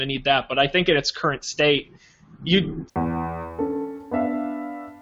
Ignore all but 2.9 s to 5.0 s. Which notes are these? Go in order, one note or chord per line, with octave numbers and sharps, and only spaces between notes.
E2
C#4 A4
B3 D4 E5 F5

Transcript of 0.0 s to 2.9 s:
to need that. But I think in its current state, you